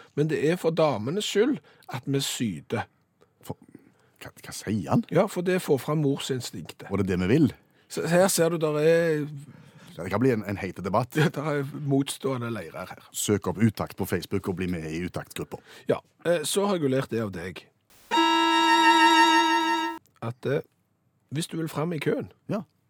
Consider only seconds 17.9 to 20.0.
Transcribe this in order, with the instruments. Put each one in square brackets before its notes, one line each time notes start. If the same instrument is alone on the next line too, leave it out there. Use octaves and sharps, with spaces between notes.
[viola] E4 A#5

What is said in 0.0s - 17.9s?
men det er for damenes skyld at vi syder. For, hva, hva sier han? Ja, for det får fram morsinstinktet. Og det er det vi vil? Så her ser du, der er, Det kan bli en, en heit debatt. Det er motstående leirer her. Søk opp Utakt på Facebook og bli med i Utakt-gruppa. Ja, eh, så har jeg lært det av deg,